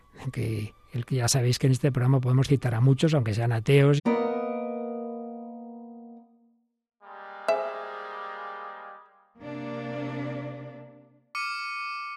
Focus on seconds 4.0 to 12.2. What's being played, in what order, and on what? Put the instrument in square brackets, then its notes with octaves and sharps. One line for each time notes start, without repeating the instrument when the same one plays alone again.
[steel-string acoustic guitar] A#3 B3 A#4 D#5
[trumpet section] G3 G#3 A#3
[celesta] G#4 C5 G#5 [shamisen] E5
[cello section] C3 A#3 D4
[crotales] D6 F6 C#7 D#7